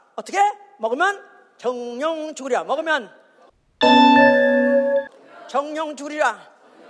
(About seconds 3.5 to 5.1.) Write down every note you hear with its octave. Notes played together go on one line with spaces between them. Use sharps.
B3 C#4 B4 D#5 A5
C#5 A6